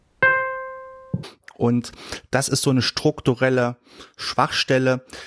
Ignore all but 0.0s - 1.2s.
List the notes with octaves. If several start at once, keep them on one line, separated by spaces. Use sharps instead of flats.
C5